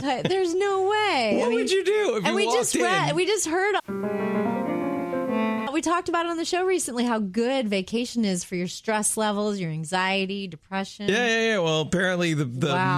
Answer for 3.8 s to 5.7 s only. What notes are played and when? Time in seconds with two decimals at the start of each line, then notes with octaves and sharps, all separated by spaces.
3.88 G3
4.03 G3 G#3
4.20 A3
4.35 G#3
4.45 A#3
4.56 C4
4.65 F3 D4
4.82 C#4
4.97 C#4
5.13 C4
5.28 A3 B3